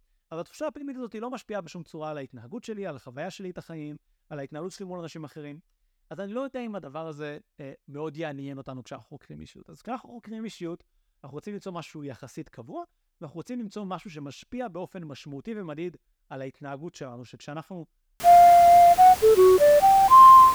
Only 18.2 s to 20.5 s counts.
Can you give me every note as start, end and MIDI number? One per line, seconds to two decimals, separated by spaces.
18.25 18.92 77
18.98 19.13 78
19.22 19.34 69
19.36 19.59 66
19.59 19.79 74
19.82 20.07 79
20.10 20.45 84